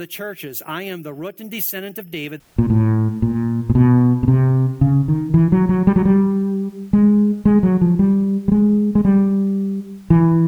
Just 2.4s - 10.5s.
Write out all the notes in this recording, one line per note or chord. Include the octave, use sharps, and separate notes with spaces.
A#2
A2
A#2
A#2
B2
B2
C3
C#3
D#3
E3
F#3
F#3
G3
F#3
G3
G#3
G#3
F#3
F3
G3
G3
G#3
G#3
G3
E3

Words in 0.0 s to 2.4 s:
the churches. I am the root and descendant of David.